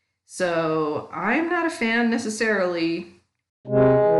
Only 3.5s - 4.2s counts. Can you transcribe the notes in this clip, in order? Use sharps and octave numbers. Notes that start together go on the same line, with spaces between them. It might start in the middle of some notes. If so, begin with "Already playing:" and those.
C3 G#3
E3